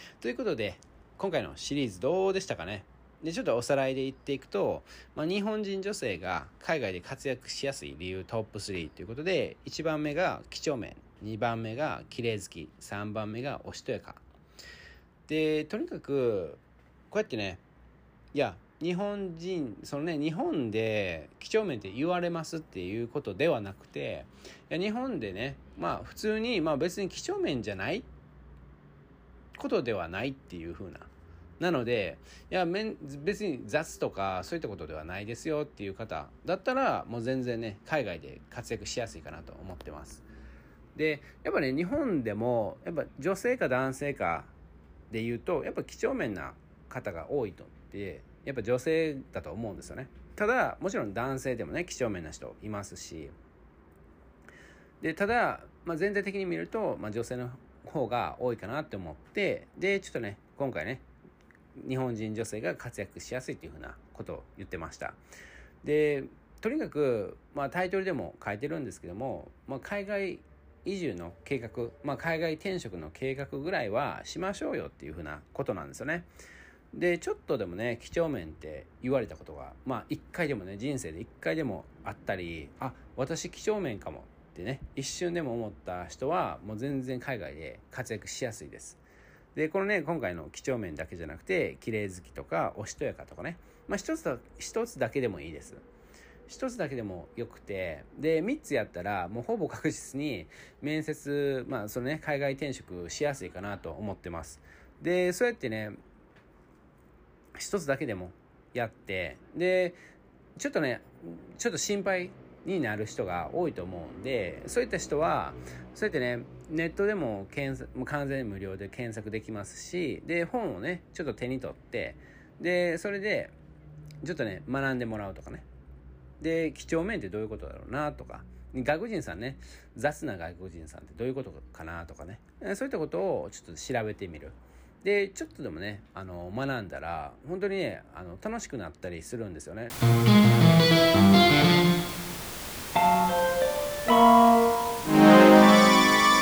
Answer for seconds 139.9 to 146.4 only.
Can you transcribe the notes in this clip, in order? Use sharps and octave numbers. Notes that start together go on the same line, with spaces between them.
A#2
G#3
A#2
E3
B4
E4
G2
F4
D3
F3
F#3 F5 A5
C5
D5
A#3 E5 B5 C#6
D#3 F#3 G#3 C4 D#4
B5 C#6 D6 A6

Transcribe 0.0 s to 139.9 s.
ということで、今回のシリーズどうでしたかね？で、ちょっとおさらいで言っていくと、まあ、日本人女性が海外で活躍しやすい理由トップ3ということで、1番目が几帳面、2番目が綺麗好き、3番目がおしとやか。で、とにかく、こうやってね、いや、日本人そのね日本で几帳面って言われますっていうことではなくていや日本でねまあ普通にまあ別に几帳面じゃないことではないっていう風ななので、いや、別に雑とかそういったことではないですよっていう方だったら、もう全然ね、海外で活躍しやすいかなと思ってます。で、やっぱね、日本でも、やっぱ女性か男性かで言うと、やっぱ几帳面な方が多いとって、やっぱ女性だと思うんですよね。ただ、もちろん男性でもね、几帳面な人いますし、で、ただ、まあ、全体的に見ると、まあ、女性の方が多いかなって思って、で、ちょっとね、今回ね、日本人女性が活躍しやすいっていうふうなことを言ってました。で、とにかく、まあタイトルでも書いてるんですけども、まあ海外移住の計画、まあ海外転職の計画ぐらいはしましょうよっていうふうなことなんですよね。で、ちょっとでもね、几帳面って言われたことが、まあ一回でもね、人生で一回でもあったり、あ、私几帳面かもってね、一瞬でも思った人は、もう全然海外で活躍しやすいです。で、このね、今回の几帳面だけじゃなくて、綺麗好きとか、おしとやかとかね。まあ、一つだ、一つだけでもいいです。一つだけでもよくて、で、三つやったら、もうほぼ確実に面接、まあ、そのね、海外転職しやすいかなと思ってます。で、そうやってね、一つだけでもやって、で、ちょっとね、ちょっと心配になる人が多いと思うんで、そういった人は、そうやってね、ネットでも検索、もう完全無料で検索できますし、で、本をね、ちょっと手に取って、で、それで、ちょっとね、学んでもらうとかね。で、几帳面ってどういうことだろうなとか、外国人さんね、雑な外国人さんってどういうことかなとかね、そういったことをちょっと調べてみる。で、ちょっとでもね、あの、学んだら、本当にね、あの、楽しくなったりするんですよね。